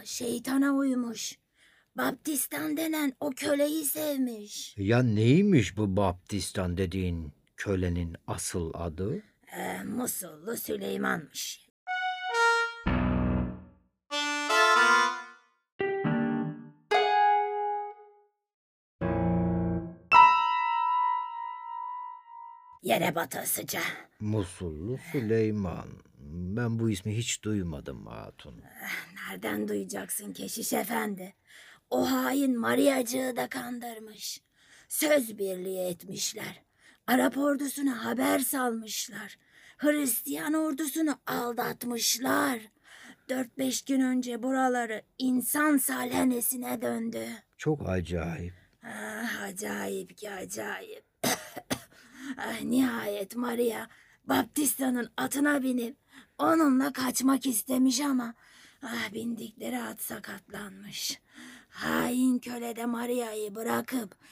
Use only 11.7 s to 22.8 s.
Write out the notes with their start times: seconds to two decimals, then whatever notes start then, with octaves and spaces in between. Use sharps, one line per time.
11.88 F#5
12.29 A#4
12.86 B1 E2 G2
14.12 D4
14.49 F4 A4 E5
14.76 A#3 B3 F4
15.81 G4
16.04 D3 D#3 G3 A#3 D4
16.91 G#4 F#5
19.01 A#1 F2 E4 C#5 D#7
20.12 A#5 B5 E6 E7